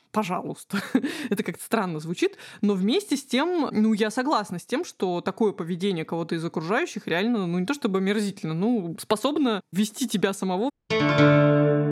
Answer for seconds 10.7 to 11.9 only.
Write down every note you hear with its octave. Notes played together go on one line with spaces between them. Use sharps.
A3
D3
F4
D3